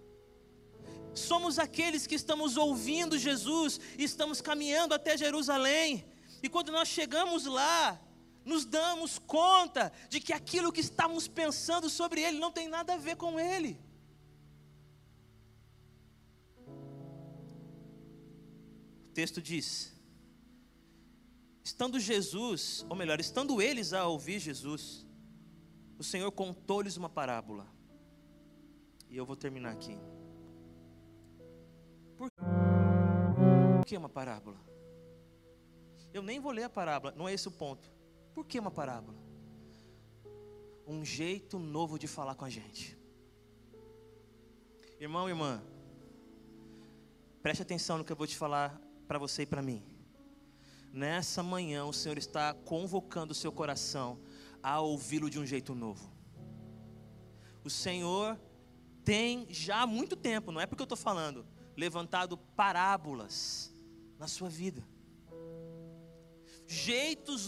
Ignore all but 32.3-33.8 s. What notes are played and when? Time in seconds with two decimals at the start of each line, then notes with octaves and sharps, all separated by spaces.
32.42 G2 F3
33.35 C3 F#3